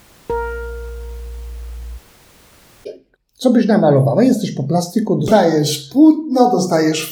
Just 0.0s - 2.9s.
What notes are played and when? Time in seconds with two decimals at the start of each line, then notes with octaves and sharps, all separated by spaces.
0.30 A#1 A#4